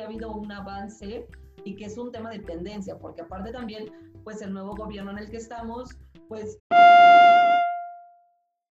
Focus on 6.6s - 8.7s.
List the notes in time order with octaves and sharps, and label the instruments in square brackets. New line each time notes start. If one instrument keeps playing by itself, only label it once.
[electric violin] F5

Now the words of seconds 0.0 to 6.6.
ha habido un avance y que es un tema de tendencia, porque aparte también, pues el nuevo gobierno en el que estamos, pues